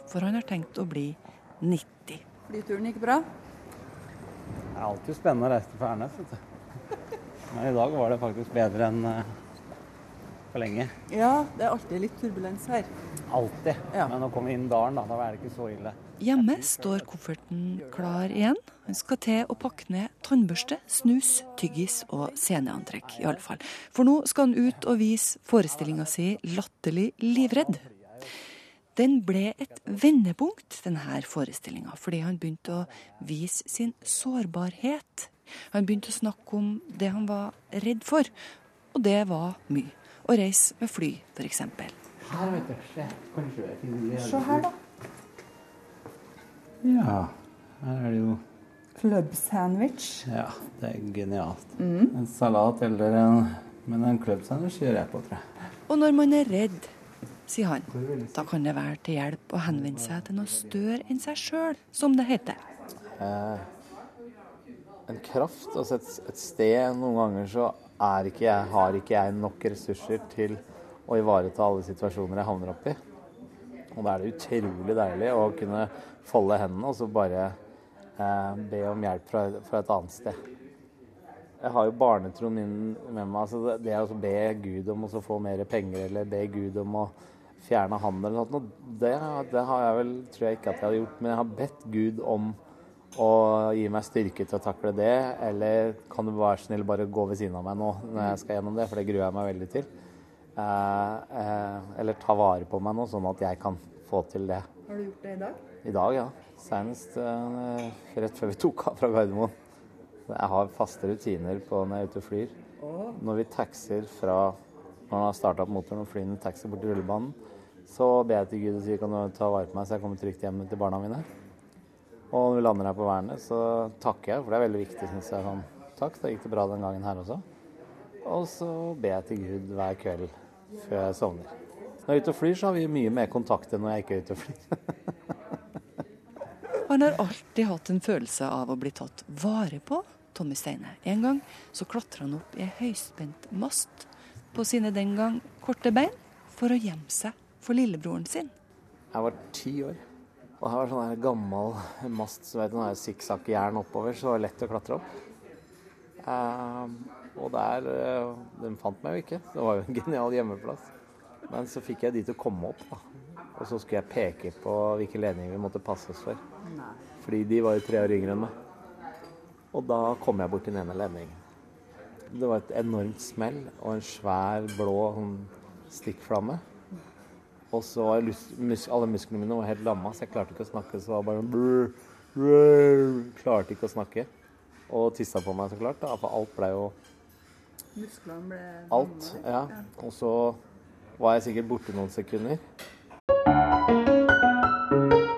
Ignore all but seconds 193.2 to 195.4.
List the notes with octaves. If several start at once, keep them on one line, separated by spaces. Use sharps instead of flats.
C#5
D2
B5
A#3
C#4
F#6
B3
E6
C#3
A#4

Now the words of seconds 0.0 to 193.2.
For han har tenkt å bli 90. Flyturen gikk bra. Det er alltid spennende å reise til Færnes. vet du. Men i dag var det faktisk bedre enn eh, for lenge. Ja, det er alltid litt turbulens her. Alltid. Ja. Men å komme inn dalen, da, da er det ikke så ille. Hjemme står kofferten klar igjen. Han skal til å pakke ned tannbørste, snus, tyggis og sceneantrekk, i alle fall. For nå skal han ut og vise forestillinga si 'Latterlig livredd'. Den ble et vendepunkt, denne forestillinga, fordi han begynte å vise sin sårbarhet. Han begynte å snakke om det han var redd for, og det var mye. Å reise med fly, f.eks. Her, vet du. Se. Kanskje jeg finner Se her, da. Ja. Her er det jo Club sandwich. Ja, det er genialt. En salat eller en Men en club sandwich gjør jeg på, tror jeg. Og når man er redd, sier han, da kan det være til hjelp å henvende seg til noe større enn seg sjøl, som det heter. Eh, en kraft, altså et, et sted Noen ganger så er ikke jeg, har ikke jeg nok ressurser til å ivareta alle situasjoner jeg havner oppi. Og da er det utrolig deilig å kunne folde hendene og så bare eh, be om hjelp fra, fra et annet sted. Jeg har jo barnetroen min med meg. altså det, å be Gud om å få mer penger, eller be Gud om å fjerne handel eller noe, det, det har jeg vel, tror jeg ikke at jeg hadde gjort. Men jeg har bedt Gud om å gi meg styrke til å takle det. Eller kan du være snill bare gå ved siden av meg nå når jeg skal gjennom det, for det gruer jeg meg veldig til. Eh, eh, eller ta vare på meg nå, sånn at jeg kan få til det. Har du gjort det i dag? I dag, ja. Senest eh, rett før vi tok av fra Gardermoen. Jeg har faste rutiner på når jeg er ute og flyr. Når vi taxier fra når man har starta opp motoren og flyr en taxi bort til rullebanen, så ber jeg til Gud og sier kan du ta vare på meg så jeg kommer trygt hjem til barna mine. Og når vi lander her på Værnes, så takker jeg, for det er veldig viktig, syns jeg. Sånn, takk, da gikk det bra den gangen her også. Og så ber jeg til Gud hver kveld før jeg sovner. Når jeg er ute og flyr, så har vi mye mer kontakt enn når jeg ikke er ute og flyr. Han har alltid hatt en følelse av å bli tatt vare på, Tommy Steine. En gang så klatra han opp i ei høyspent mast på sine den gang korte bein for å gjemme seg for lillebroren sin. Jeg var ti år. Og her var sånn gammel mast så vet du, sånn sikksakk-jern oppover, så det var lett å klatre opp. Eh, og der De Den fant meg jo ikke. Det var jo en genial hjemmeplass. Men så fikk jeg de til å komme opp, da. Og så skulle jeg peke på hvilke ledninger vi måtte passe oss for. Fordi de var jo tre år yngre enn meg. Og da kom jeg bort til den ene ledningen. Det var et enormt smell og en svær blå sånn, stikkflamme. Og så var mus alle musklene mine var helt lamma, så jeg klarte ikke å snakke. Så var bare brr, brr, Klarte ikke å snakke. Og tissa på meg, så klart. Da, for alt ble jo Musklene ble Alt. Ja. Og så var jeg sikkert borte noen sekunder.